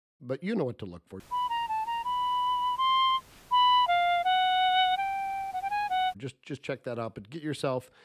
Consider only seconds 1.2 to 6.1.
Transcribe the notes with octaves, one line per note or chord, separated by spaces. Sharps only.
B5
A#5
A5
A#5
B5
C6
B5
F5
F#5
G5
F#5
G5
G#5
F#5